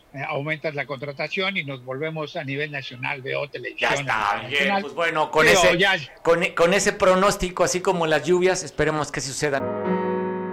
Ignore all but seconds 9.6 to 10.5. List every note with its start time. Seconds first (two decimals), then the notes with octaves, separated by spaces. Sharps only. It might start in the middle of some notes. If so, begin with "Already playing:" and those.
Already playing: G#2 F#3 B3 D#4
9.85 F#3 B3